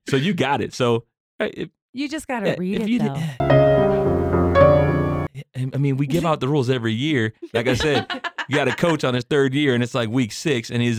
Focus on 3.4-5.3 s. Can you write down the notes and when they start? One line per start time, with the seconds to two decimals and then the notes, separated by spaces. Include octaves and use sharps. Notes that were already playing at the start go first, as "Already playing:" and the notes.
Already playing: C#2 F3 E5 F5
3.50 C#3 D#5
3.77 G3
4.05 F2
4.33 F2
4.55 C#5
4.61 D3 D5
4.89 F2